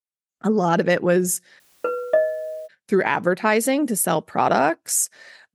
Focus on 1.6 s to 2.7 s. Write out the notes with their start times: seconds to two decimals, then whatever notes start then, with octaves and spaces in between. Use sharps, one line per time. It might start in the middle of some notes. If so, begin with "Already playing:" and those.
1.84 B4
2.13 D#5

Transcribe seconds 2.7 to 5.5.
through advertising to sell products.